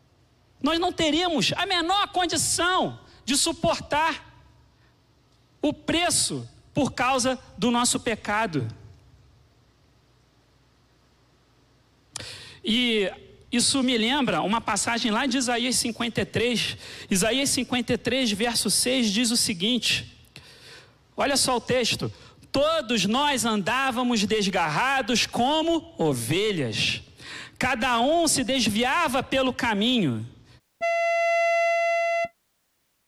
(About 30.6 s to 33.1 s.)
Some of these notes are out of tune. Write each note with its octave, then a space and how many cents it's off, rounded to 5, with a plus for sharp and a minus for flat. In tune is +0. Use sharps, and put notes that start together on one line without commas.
E5 +45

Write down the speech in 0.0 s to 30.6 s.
nós não teríamos a menor condição de suportar o preço por causa do nosso pecado. E isso me lembra uma passagem lá de Isaías 53. Isaías 53, verso 6 diz o seguinte: Olha só o texto. Todos nós andávamos desgarrados como ovelhas, cada um se desviava pelo caminho,